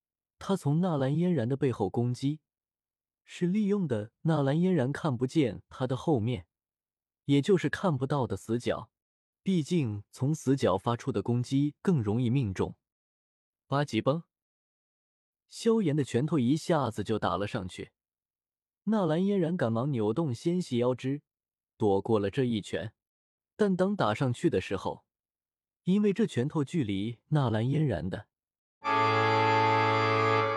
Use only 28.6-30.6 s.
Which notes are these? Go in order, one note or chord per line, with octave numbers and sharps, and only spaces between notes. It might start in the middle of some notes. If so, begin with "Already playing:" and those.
A2 C#4 G#4 A4 D6